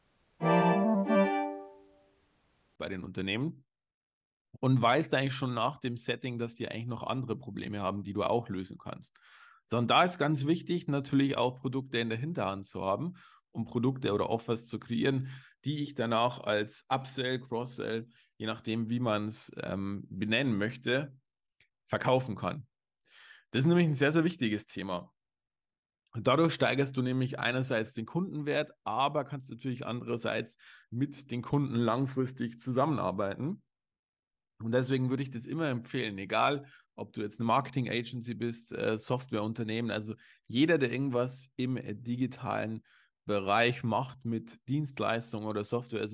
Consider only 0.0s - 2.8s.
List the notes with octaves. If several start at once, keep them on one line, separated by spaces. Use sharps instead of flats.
E3 A#3 E4 G4 D5 A5
F3
F3
G3
A3
G3
A3 D4 G4 D5
G3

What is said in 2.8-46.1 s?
bei den Unternehmen und weißt eigentlich schon nach dem Setting, dass die eigentlich noch andere Probleme haben, die du auch lösen kannst. Sondern da ist ganz wichtig, natürlich auch Produkte in der Hinterhand zu haben, um Produkte oder Offers zu kreieren, die ich danach als Upsell, Cross-Sell, je nachdem, wie man es ähm, benennen möchte, verkaufen kann. Das ist nämlich ein sehr, sehr wichtiges Thema. Dadurch steigerst du nämlich einerseits den Kundenwert, aber kannst natürlich andererseits mit den Kunden langfristig zusammenarbeiten. Und deswegen würde ich das immer empfehlen, egal ob du jetzt eine Marketing Agency bist, äh, Softwareunternehmen, also jeder, der irgendwas im äh, digitalen Bereich macht mit Dienstleistungen oder Software as